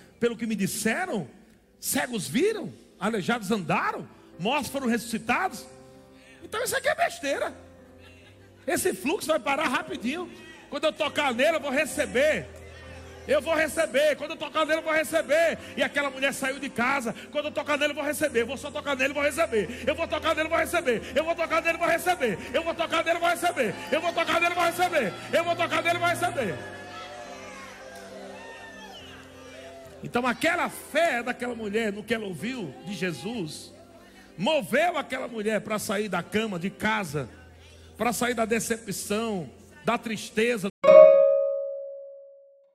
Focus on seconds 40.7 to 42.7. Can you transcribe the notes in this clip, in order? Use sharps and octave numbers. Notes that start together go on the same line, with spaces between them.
C#5 D#5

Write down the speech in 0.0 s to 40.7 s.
pelo que me disseram, cegos viram, aleijados andaram, mortos foram ressuscitados, então isso aqui é besteira. Esse fluxo vai parar rapidinho. Quando eu tocar nele, eu vou receber. Eu vou receber. Quando eu tocar nele, eu vou receber. E aquela mulher saiu de casa. Quando eu tocar nele, eu vou receber. Eu vou só tocar nele, eu vou receber. Eu vou tocar nele, eu vou receber. Eu vou tocar nele, eu vou receber. Eu vou tocar nele, eu vou receber. Eu vou tocar nele, eu vou receber. Eu vou tocar nele, eu vou receber. Então, aquela fé daquela mulher no que ela ouviu de Jesus, moveu aquela mulher para sair da cama, de casa, para sair da decepção, da tristeza,